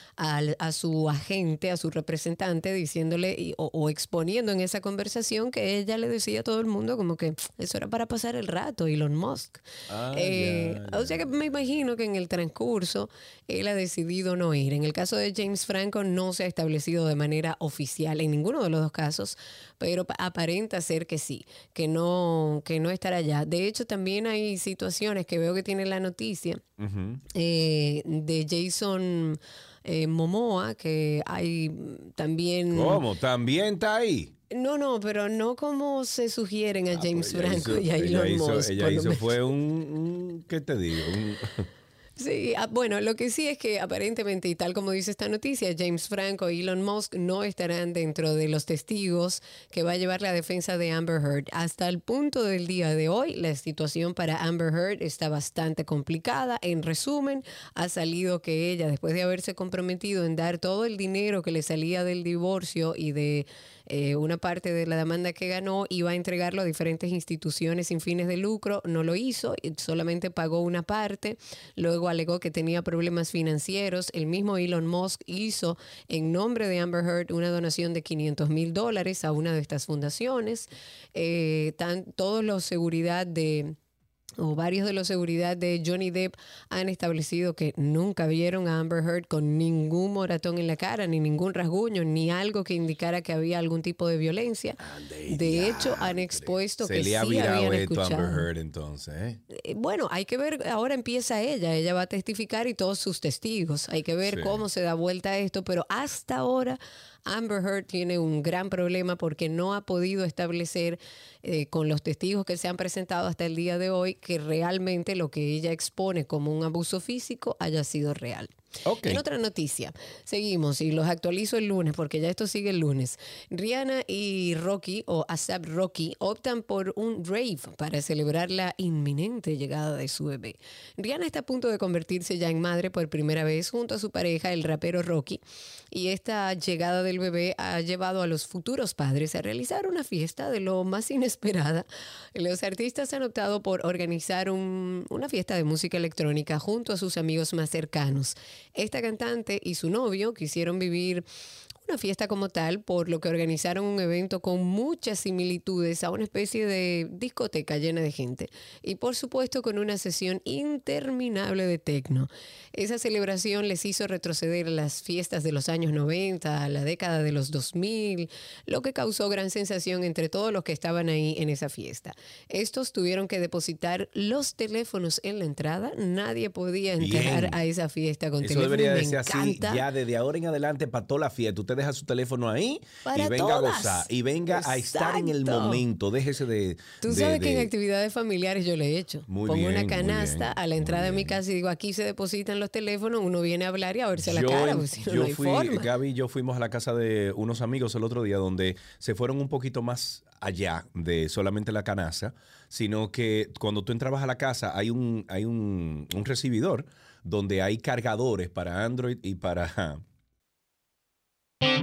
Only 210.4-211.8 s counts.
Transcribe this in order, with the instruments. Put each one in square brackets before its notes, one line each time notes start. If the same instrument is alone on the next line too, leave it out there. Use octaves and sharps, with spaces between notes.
[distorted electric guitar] D3 [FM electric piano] C4 D6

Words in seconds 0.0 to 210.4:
al- a su agente, a su representante, diciéndole y- o, o exponiendo en esa conversación que ella le decía a todo el mundo como que eso era para pasar el rato, Elon Musk. Ah, Eh, O sea que me imagino que en el transcurso él ha decidido no ir. En el caso de James Franco no se ha establecido de manera oficial en ninguno de los dos casos, pero pa- aparenta ser que sí, que no, que no estará allá. De hecho, también hay situaciones que veo que tiene la noticia eh, de Jason eh, Momoa, que hay también... ¿Cómo? ¿También está ahí? No, no, pero no como se sugieren a James Ella Franco hizo- y a ella Elon hizo, Musk. ella por lo hizo fue un, un- ¿qué te digo? Un- Sí, ah, bueno, lo que sí es que aparentemente, y tal como dice esta noticia, James Franco y Elon Musk no estarán dentro de los testigos que va a llevar la defensa de Amber Heard. Hasta el punto del día de hoy, la situación para Amber Heard está bastante complicada. En resumen, ha salido que ella, después de haberse comprometido en dar todo el dinero que le salía del divorcio y de eh, una parte de la demanda que ganó, iba a entregarlo a diferentes instituciones sin fines de lucro. No lo hizo, solamente pagó una parte. Luego alegó que tenía problemas financieros. El mismo Elon Musk hizo en nombre de Amber Heard una donación de 500 mil dólares a una de estas fundaciones. Eh, tan, todos los seguridad de o varios de los seguridad de Johnny Depp han establecido que nunca vieron a Amber Heard con ningún moratón en la cara, ni ningún rasguño, ni algo que indicara que había algún tipo de violencia. De hecho, han expuesto Se que le ha sí habían escuchado. Amber Heard entonces, ¿eh? Eh, Bueno, hay que ver, ahora empieza ella, ella va a testificar y todos sus testigos. Hay que ver Sí. cómo se da vuelta a esto, pero hasta ahora Amber Heard tiene un gran problema porque no ha podido establecer eh, con los testigos que se han presentado hasta el día de hoy que realmente lo que ella expone como un abuso físico haya sido real. En otra noticia, seguimos y los actualizo el lunes porque ya esto sigue el lunes. Rihanna y Rocky o ASAP Rocky optan por un rave para celebrar la inminente llegada de su bebé. Rihanna está a punto de convertirse ya en madre por primera vez junto a su pareja, el rapero Rocky, y esta llegada del bebé ha llevado a los futuros padres a realizar una fiesta de lo más inesperada. Los artistas han optado por organizar un- una fiesta de música electrónica junto a sus amigos más cercanos. Esta cantante y su novio quisieron vivir una fiesta como tal, por lo que organizaron un evento con muchas similitudes a una especie de discoteca llena de gente. Y por supuesto con una sesión interminable de tecno. Esa celebración les hizo retroceder a las fiestas de los años 90, a la década de los 2000, lo que causó gran sensación entre todos los que estaban ahí en esa fiesta. Estos tuvieron que depositar los teléfonos en la entrada. Nadie podía entrar Bien. a esa fiesta con Eso teléfono. debería Me de ser así, ya desde ahora en adelante para toda la fiesta. Deja su teléfono ahí Para y venga todas. a gozar. Y venga a estar en el momento. Déjese de... Tú de- sabes que en de- actividades familiares yo le he hecho. Muy Pongo bien, una muy canasta bien, a la entrada de mi casa y digo, aquí se depositan los teléfonos, uno viene a hablar y a verse la yo, cara, en- pues si no, yo no hay fui, forma. Gaby y yo fuimos a la casa de unos amigos el otro día donde se fueron un poquito más allá de solamente la canasta, sino que cuando tú entrabas a la casa hay un, hay un, un recibidor donde hay cargadores para Android y para...